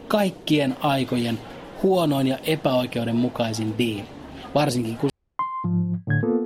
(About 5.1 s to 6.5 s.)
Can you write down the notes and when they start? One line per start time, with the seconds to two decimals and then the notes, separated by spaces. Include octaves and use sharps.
5.39 C6
5.64 G#2 F3
6.07 A2 D3 G#6
6.23 A#3 B3 F4 A4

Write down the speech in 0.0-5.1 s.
kaikkien aikojen huonoin ja epäoikeudenmukaisin diil. Varsinkin kun